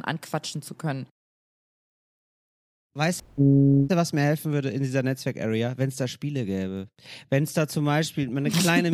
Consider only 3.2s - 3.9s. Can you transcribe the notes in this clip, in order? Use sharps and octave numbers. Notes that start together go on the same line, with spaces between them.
C#3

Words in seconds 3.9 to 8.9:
du, was mir helfen würde in dieser Netzwerk-Area? Wenn es da Spiele gäbe. Wenn es da zum Beispiel eine kleine